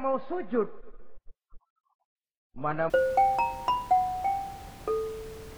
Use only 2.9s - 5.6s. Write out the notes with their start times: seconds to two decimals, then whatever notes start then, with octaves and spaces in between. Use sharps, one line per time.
2.94 C5
3.17 G5
3.39 A#5
3.68 B5
3.91 F#5
4.24 G5
4.88 A4